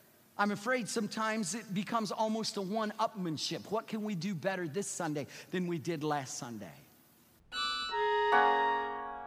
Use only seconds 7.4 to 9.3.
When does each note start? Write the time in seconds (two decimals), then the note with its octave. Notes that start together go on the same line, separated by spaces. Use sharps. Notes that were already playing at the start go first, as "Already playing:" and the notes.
7.53 D6 E6 F#6
7.92 G#4 A#5
8.32 A#3 C#4 F#5